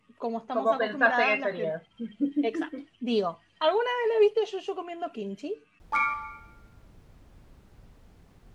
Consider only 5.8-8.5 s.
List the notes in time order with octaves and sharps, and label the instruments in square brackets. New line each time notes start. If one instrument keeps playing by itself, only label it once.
[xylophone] A5 D6 F6 C#7 D7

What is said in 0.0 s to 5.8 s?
como estamos Como acostumbrados. que. Exacto. Digo, ¿alguna vez la viste Jojo comiendo kimchi?